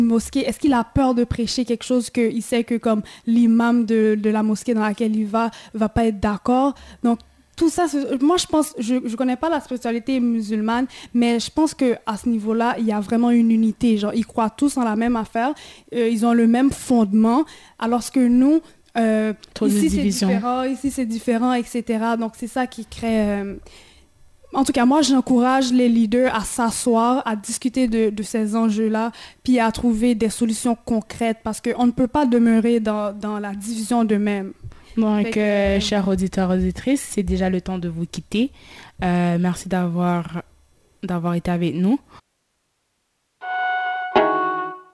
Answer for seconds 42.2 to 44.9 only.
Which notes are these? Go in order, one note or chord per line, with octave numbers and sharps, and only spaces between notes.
F#5
D#3 E3 F#4 G#4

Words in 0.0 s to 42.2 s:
mosquée, est-ce qu'il a peur de prêcher quelque chose qu'il sait que comme l'imam de, de, la mosquée dans laquelle il va, va pas être d'accord? Donc, tout ça, moi je pense, je ne connais pas la spiritualité musulmane, mais je pense que à ce niveau-là, il y a vraiment une unité. Genre, ils croient tous en la même affaire, euh, ils ont le même fondement, alors que nous, euh, ici c'est différent, ici c'est différent, etc. Donc c'est ça qui crée. Euh, en tout cas, moi j'encourage les leaders à s'asseoir, à discuter de, de ces enjeux-là, puis à trouver des solutions concrètes parce qu'on ne peut pas demeurer dans, dans la division d'eux-mêmes. Donc, euh, chers auditeurs, auditrices, c'est déjà le temps de vous quitter. merci d'avoir d'avoir été avec nous.